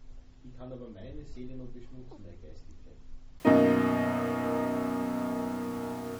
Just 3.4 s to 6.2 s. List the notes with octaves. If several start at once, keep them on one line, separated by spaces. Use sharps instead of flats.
F#2 B2 A#3 D#4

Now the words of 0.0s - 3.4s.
Ich kann aber meine Seele noch beschmutzen, meine Geistigkeit.